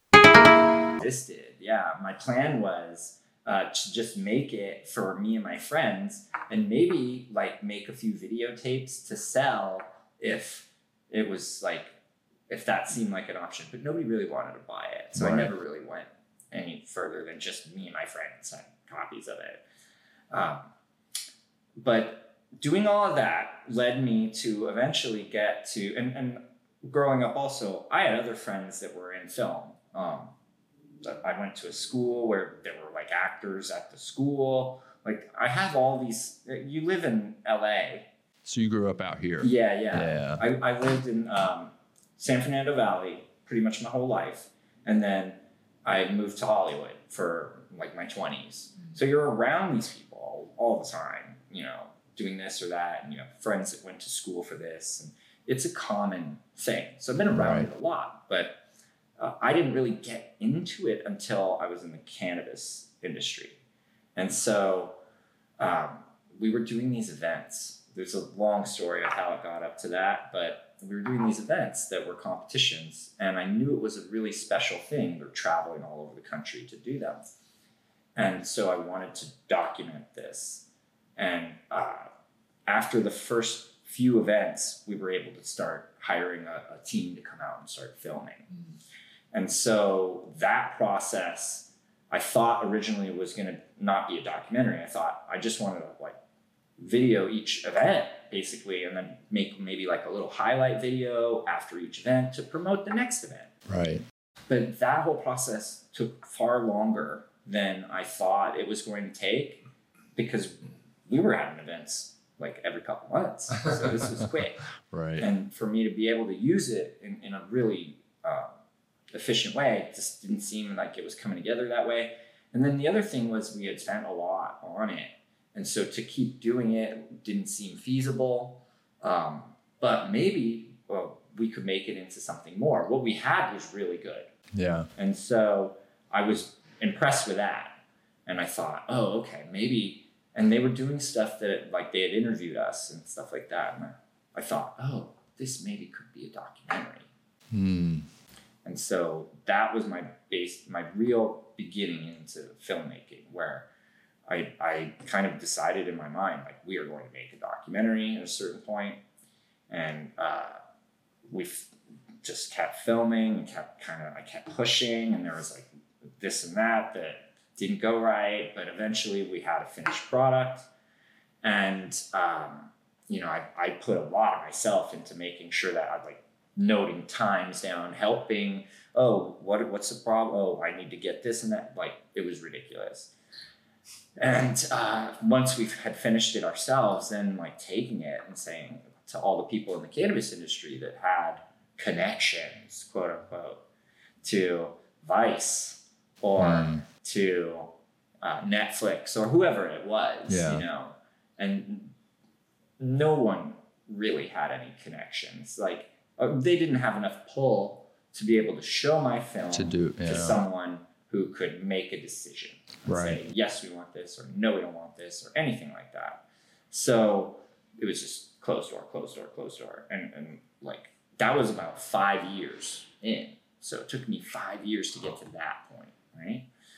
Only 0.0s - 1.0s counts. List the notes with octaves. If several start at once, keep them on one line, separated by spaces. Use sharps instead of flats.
G#4
E4
A#3
E4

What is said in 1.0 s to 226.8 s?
existed. Yeah. My plan was uh, to just make it for me and my friends and maybe like make a few videotapes to sell if it was like if that seemed like an option. But nobody really wanted to buy it. So right. I never really went any further than just me and my friends. I copies of it. Um, but doing all of that led me to eventually get to, and, and growing up also, I had other friends that were in film. Um, I went to a school where there were like actors at the school. Like I have all these. You live in LA. So you grew up out here. Yeah, yeah. Yeah. I, I lived in um, San Fernando Valley pretty much my whole life, and then I moved to Hollywood for like my twenties. So you're around these people all, all the time. You know, doing this or that, and you know, friends that went to school for this, and it's a common thing. So I've been around Right. it a lot, but uh, I didn't really get into it until I was in the cannabis industry. And so um, we were doing these events. There's a long story of how it got up to that, but we were doing these events that were competitions, and I knew it was a really special thing. Were traveling all over the country to do them. And so I wanted to document this. And uh, after the first few events, we were able to start hiring a, a team to come out and start filming. And so that process, I thought originally was going to not be a documentary. I thought I just wanted to like video each event basically and then make maybe like a little highlight video after each event to promote the next event. Right. But that whole process took far longer than I thought it was going to take because we were having events like every couple months. So this was quick. Right. And for me to be able to use it in, in a really uh, efficient way it just didn't seem like it was coming together that way. And then the other thing was we had spent a lot on it. And so to keep doing it didn't seem feasible. Um, but maybe well, we could make it into something more. What we had was really good. Yeah. And so I was impressed with that. And I thought, oh, okay, maybe. And they were doing stuff that, like, they had interviewed us and stuff like that. And I, I thought, oh, this maybe could be a documentary. Hmm. And so that was my base, my real beginning into filmmaking, where I, I kind of decided in my mind, like, we are going to make a documentary at a certain point. And uh, we just kept filming and kept kind of, I kept pushing, and there was like this and that that didn't go right. But eventually we had a finished product. And, um, you know, I, I put a lot of myself into making sure that I'd like noting times down, helping. Oh, what what's the problem? Oh, I need to get this and that. Like it was ridiculous. And uh, once we had finished it ourselves, then like taking it and saying to all the people in the cannabis industry that had connections, quote unquote, to Vice or Mm. to uh, Netflix or whoever it was, Yeah. you know, and no one really had any connections. Like uh, they didn't have enough pull to be able to show my film To do- to yeah. someone who could make a decision. Right. Say, yes, we want this, or no, we don't want this, or anything like that. So it was just closed door, closed door, closed door. And, and like that was about five years in. So it took me five years to get to that point, right?